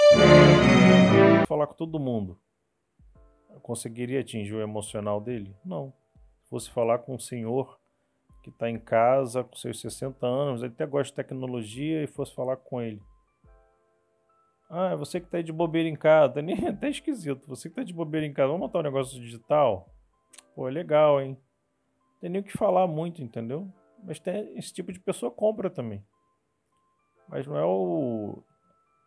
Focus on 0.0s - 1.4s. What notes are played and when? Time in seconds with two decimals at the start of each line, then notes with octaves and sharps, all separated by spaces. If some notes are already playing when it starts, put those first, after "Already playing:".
Already playing: D5
0.13 D2 D3 F3 G#3
0.60 C#2 B2 F#3 D#5
1.06 A2 E3 G3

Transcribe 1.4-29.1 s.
falar com todo mundo, eu conseguiria atingir o emocional dele? Não. Se fosse falar com um senhor que está em casa com seus 60 anos, ele até gosta de tecnologia e fosse falar com ele. Ah, é você que está de bobeira em casa, nem até esquisito. Você que está de bobeira em casa, vamos montar um negócio digital? Pô, é legal, hein? tem nem o que falar muito, entendeu? Mas tem, esse tipo de pessoa compra também. Mas não é o,